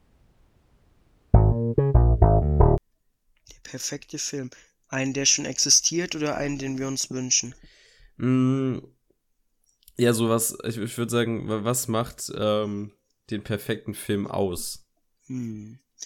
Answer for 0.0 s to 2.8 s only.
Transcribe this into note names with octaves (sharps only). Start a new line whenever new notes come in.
G#1
A#2
C#3
A#1
G#1
D2
D1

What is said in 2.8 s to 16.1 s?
der perfekte Film. Einen, der schon existiert oder einen, den wir uns wünschen? Mm, ja, sowas, ich, ich würde sagen, wa- was macht ähm, den perfekten Film aus? Hm.